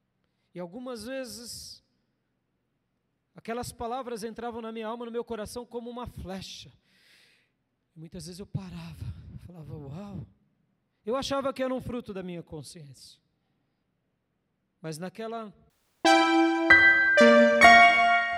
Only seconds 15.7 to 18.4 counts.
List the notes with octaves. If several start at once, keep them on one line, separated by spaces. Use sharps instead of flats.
E4 G5
G6 B6
A#3 D5
F5 C#6 A#6 C#7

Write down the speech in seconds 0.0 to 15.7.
E algumas vezes Aquelas palavras entravam na minha alma, no meu coração, como uma flecha. E muitas vezes eu parava, falava, uau. Eu achava que era um fruto da minha consciência. Mas naquela